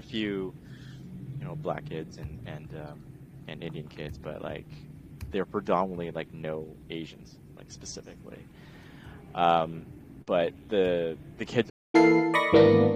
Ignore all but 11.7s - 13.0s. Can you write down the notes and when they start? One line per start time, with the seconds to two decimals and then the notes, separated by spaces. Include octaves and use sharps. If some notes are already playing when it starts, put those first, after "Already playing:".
11.94 E3 A#3 E4 A4 F5 C7
12.34 D5 D#5 B5 C#6 A#6
12.53 G#1 E3 A#3 B3 D4 A#6